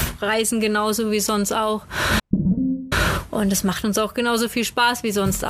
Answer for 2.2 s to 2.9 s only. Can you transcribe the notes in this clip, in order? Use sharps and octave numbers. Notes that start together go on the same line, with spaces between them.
G3
E3
F#3
A3
C4